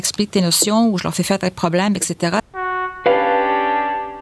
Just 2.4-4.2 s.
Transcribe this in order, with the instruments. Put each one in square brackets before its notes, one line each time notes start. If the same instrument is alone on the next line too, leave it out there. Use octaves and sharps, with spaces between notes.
[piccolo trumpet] F#4
[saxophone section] C#4 D4 G4 [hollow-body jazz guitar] B4 F5 [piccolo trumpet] A5